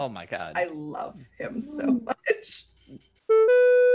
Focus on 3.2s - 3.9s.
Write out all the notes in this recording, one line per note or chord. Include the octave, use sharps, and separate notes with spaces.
A4
B4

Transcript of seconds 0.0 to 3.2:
Oh my god. I love him so much.